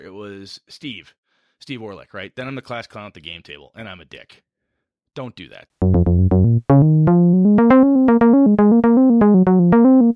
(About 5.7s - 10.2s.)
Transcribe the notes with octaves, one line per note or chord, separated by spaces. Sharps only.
F#2
F2
F2
F#2
F#2
A#2
C#3
D#3
F3
F#3
G#3
A#3
C4
C#4
C4
A#3
A#3
C#4
G#3
G#3
A#3
A#3
C4
A#3
G#3
F#3
F#3
F3
A#3
C4
A#3